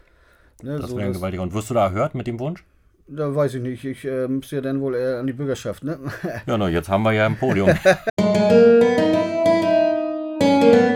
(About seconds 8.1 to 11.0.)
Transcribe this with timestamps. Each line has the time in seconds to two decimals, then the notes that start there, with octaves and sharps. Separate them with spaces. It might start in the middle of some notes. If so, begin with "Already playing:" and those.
8.18 G#3
8.35 G#3
8.50 A#3
8.81 B3
8.98 D#4
9.13 E4
9.46 E4
9.62 D#4
10.41 C#4
10.61 A#3
10.73 B3